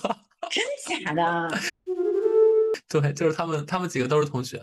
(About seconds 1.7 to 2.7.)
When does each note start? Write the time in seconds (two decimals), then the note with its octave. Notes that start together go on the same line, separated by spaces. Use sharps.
1.87 F#4
1.96 F4
2.04 G#4
2.13 G4
2.21 A4